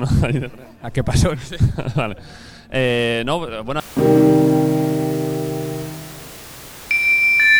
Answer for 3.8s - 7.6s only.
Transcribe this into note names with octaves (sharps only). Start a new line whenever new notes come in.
C3 D#3 G3
D7
A6